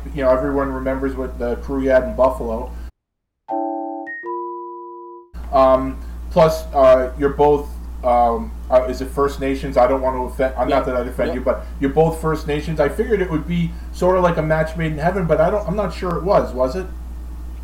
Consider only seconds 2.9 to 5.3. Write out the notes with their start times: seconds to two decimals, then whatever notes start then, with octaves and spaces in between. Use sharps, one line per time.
3.48 D4 E4 C#5 E5 G5 A5
4.07 A#6
4.23 F4 A#4 B5